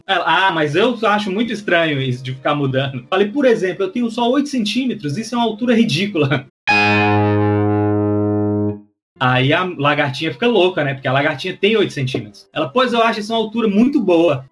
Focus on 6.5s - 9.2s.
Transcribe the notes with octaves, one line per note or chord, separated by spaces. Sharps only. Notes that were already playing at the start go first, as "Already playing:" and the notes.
G#2 G#5